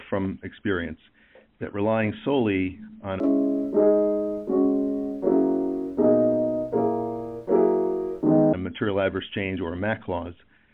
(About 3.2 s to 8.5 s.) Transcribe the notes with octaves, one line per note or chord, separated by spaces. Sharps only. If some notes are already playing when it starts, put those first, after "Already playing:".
Already playing: G#3 C#4 E4
G#3 D#4 G#4
G#3 C#4 F#4
F#3 A#3 C#4 E4 G#4
B2 A#3 D#4 G#4
A#2 A#3 E4 G#4
F#3 A#3 E4 G#4
D#3 G#3 B3 D#4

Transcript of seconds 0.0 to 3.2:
from experience that relying solely on